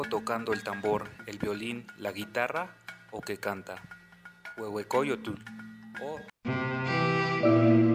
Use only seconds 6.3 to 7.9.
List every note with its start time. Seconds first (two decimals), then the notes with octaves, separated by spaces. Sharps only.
6.46 C3
6.86 E3 G4
7.43 A#2 B3 E4 D5